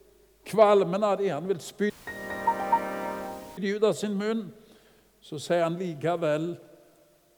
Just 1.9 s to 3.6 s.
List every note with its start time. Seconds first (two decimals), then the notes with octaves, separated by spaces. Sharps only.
2.07 A#2 G3 C4 D#4 A#6
2.30 A#6
2.47 A#5
2.60 G5
2.72 A#5